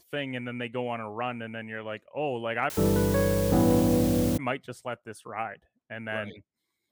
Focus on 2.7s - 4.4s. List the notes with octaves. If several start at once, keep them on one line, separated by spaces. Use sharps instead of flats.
G1 G2 E3 G3 A4
B4
C#5
A1 G2 E3 B3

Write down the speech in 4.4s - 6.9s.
might just let this ride." And then right.